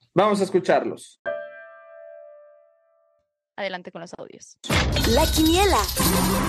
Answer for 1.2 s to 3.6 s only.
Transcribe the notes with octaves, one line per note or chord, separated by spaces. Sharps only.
D5 E5 G6